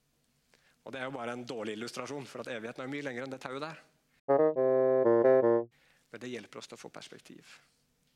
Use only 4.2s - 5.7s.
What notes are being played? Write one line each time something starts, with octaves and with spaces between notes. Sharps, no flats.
C#3
D#3
C3
A#2
C3
A#2